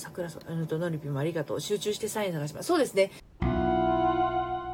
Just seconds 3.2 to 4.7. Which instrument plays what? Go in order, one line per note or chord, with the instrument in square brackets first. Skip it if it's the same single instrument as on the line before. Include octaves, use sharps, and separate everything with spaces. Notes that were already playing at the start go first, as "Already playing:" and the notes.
[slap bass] B1 [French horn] E4 [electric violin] F4 F#5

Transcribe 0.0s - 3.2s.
桜さんとのりぴもありがとう。集中してサイン流します。そうですね。